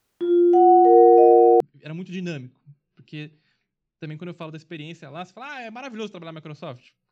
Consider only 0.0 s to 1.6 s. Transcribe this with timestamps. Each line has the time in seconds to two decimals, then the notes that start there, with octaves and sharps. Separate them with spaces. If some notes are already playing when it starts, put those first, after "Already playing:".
0.21 F4
0.53 F#5
0.85 A#4
1.18 D#5